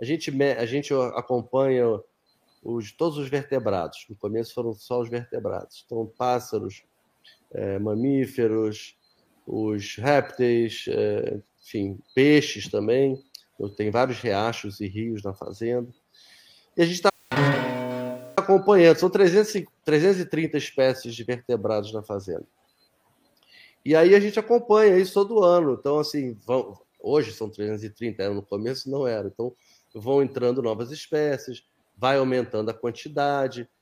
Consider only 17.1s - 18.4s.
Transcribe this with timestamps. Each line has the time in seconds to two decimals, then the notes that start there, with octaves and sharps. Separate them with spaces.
17.32 B2
17.36 C#3
17.52 B2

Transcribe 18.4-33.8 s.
acompanhando. São 300, 330 espécies de vertebrados na fazenda. E aí a gente acompanha isso todo ano. Então, assim, vão, hoje são 330, no começo não era. Então, vão entrando novas espécies, vai aumentando a quantidade.